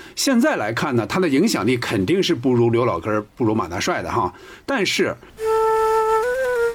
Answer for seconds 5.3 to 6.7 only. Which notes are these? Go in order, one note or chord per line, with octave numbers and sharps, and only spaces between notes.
A4
B4
C5
B4
A#4